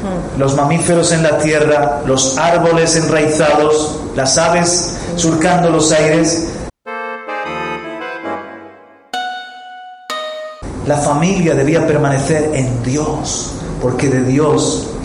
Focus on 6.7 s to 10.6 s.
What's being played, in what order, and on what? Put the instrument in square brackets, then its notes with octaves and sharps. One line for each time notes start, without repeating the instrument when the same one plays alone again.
[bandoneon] A#3 A4 C5
D#4 G#4 C5 D5
D#2 F3 A4 B5 D#6
E4
B4 C5 F#5
G2 G#3 A#3 C#4 E4
[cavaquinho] F#5
D#5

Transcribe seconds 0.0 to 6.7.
los mamíferos en la tierra, los árboles enraizados, las aves surcando los aires,